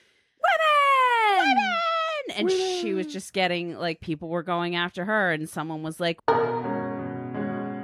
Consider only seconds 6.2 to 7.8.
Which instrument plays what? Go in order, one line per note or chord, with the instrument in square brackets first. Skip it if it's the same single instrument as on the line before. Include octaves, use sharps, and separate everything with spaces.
[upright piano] B2 [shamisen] A#4
[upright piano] G#3 C#4 F#4
B2
G#3 C#4 F#4